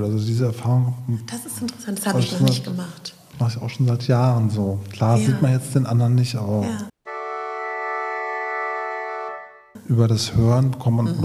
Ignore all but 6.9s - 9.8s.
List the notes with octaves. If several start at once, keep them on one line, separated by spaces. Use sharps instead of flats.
F#4 A4 D5 E5